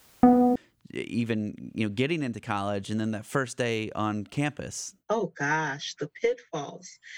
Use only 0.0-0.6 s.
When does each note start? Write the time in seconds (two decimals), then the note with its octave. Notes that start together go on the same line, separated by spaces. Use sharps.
0.23 B3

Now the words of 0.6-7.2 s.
Even you know, getting into college and then that first day on campus. Oh gosh, the pitfalls.